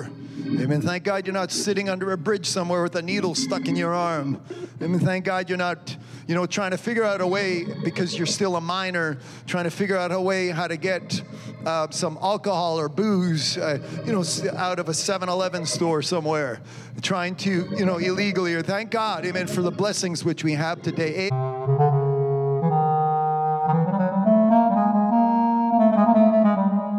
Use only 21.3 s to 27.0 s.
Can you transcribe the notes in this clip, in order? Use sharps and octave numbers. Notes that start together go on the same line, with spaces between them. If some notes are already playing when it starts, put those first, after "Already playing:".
Already playing: C3
C#3
D3
C#3
E3
D#3
D#3
E3
F#3
G3
F#3
G3
A3
A#3
G3
G#3
G#3
A#3
A#3
A3
A3
G#3
A#3
A3
A3
G#3
G3
G#3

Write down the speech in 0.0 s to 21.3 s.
Amen. Thank God you're not sitting under a bridge somewhere with a needle stuck in your arm. Amen. Thank God you're not, you know, trying to figure out a way because you're still a minor, trying to figure out a way how to get uh, some alcohol or booze, uh, you know, out of a 7-Eleven store somewhere, trying to, you know, illegally. Or thank God, amen, for the blessings which we have today.